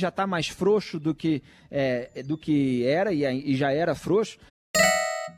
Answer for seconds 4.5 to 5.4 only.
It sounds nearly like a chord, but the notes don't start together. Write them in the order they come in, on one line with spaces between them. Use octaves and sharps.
D#5 E5 F#5